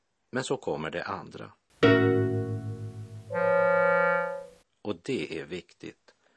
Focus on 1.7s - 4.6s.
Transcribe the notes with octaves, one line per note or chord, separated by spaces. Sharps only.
G#1 A2 C#4 F#4 A#4 E5
F3 B4 C#5